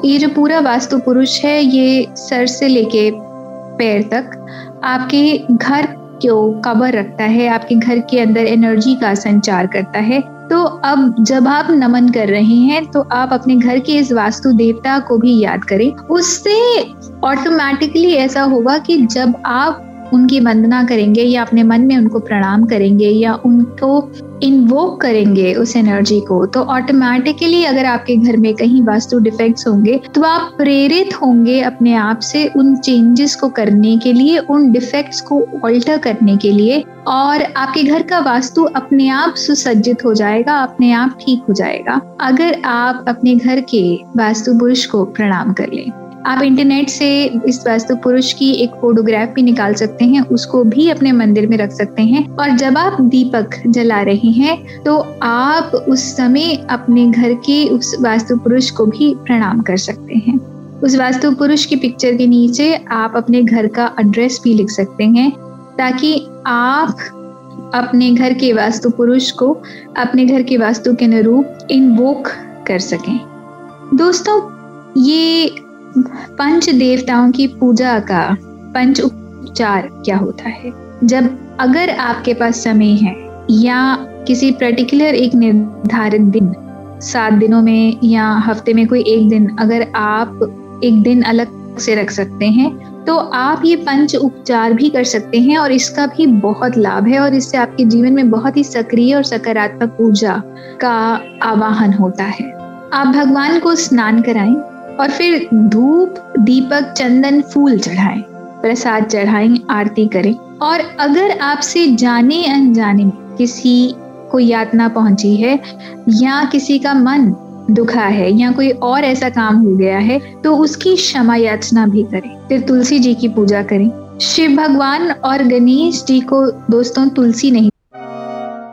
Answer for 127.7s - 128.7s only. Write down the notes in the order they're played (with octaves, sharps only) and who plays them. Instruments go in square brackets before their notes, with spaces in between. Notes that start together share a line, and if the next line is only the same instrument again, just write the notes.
[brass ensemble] C3 D#5 F#5 [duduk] A#3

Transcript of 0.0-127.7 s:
ये जो पूरा वास्तु पुरुष है, ये सर से लेके पैर तक आपके घर को कवर रखता है, आपके घर के अंदर एनर्जी का संचार करता है। तो अब जब आप नमन कर रहे हैं तो आप अपने घर के इस वास्तु देवता को भी याद करें। उससे ऑटोमेटिकली ऐसा होगा कि जब आप उनकी वंदना करेंगे या अपने मन में उनको प्रणाम करेंगे या उनको इन्वोक करेंगे उस एनर्जी को तो ऑटोमेटिकली अगर आपके घर में कहीं वास्तु डिफेक्ट्स होंगे तो आप प्रेरित होंगे अपने आप से उन चेंजेस को करने के लिए, उन डिफेक्ट्स को ऑल्टर करने के लिए और आपके घर का वास्तु अपने आप सुसज्जित हो जाएगा, अपने आप ठीक हो जाएगा। अगर आप अपने घर के वास्तु पुरुष को प्रणाम कर लें। आप इंटरनेट से इस वास्तु पुरुष की एक फोटोग्राफ भी निकाल सकते हैं, उसको भी अपने मंदिर में रख सकते हैं। और जब आप दीपक जला रहे हैं तो आप उस समय अपने घर के उस वास्तु पुरुष को भी प्रणाम कर सकते हैं। उस वास्तु पुरुष की पिक्चर के नीचे आप अपने घर का एड्रेस भी लिख सकते हैं, ताकि आप अपने घर के वास्तु पुरुष को अपने घर के वास्तु के अनुरूप इन्वोक कर सकें। दोस्तों, ये पंच देवताओं की पूजा का पंच उपचार क्या होता है? जब अगर आपके पास समय है या किसी पर्टिकुलर एक निर्धारित दिन, सात दिनों में या हफ़्ते में कोई एक दिन, अगर आप एक दिन अलग से रख सकते हैं तो आप ये पंच उपचार भी कर सकते हैं और इसका भी बहुत लाभ है और इससे आपके जीवन में बहुत ही सक्रिय और सकारात्मक ऊर्जा का आवाहन होता है। आप भगवान को स्नान कराएँ। और फिर धूप, दीपक, चंदन, फूल चढ़ाएँ। प्रसाद चढ़ाएँ, आरती करें। और अगर आपसे जाने अनजाने में किसी को यातना पहुँची है, या किसी का मन दुखा है, या कोई और ऐसा काम हो गया है तो उसकी क्षमा याचना भी करें। फिर तुलसी जी की पूजा करें। शिव भगवान और गणेश जी को दोस्तों तुलसी नहीं